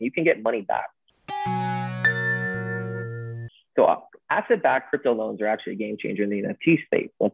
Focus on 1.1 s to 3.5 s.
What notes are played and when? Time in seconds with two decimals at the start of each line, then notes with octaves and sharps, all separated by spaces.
1.30 G4 G#5
1.46 B2 F#3
2.05 A#4 A6
2.54 A#2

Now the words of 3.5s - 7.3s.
So uh, asset-backed crypto loans are actually a game changer in the NFT space once